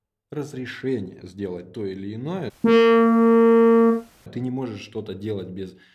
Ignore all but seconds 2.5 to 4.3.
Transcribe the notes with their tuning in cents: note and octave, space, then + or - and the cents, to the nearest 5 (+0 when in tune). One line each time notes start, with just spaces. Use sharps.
A#3 -30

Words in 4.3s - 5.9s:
Ты не можешь что-то делать без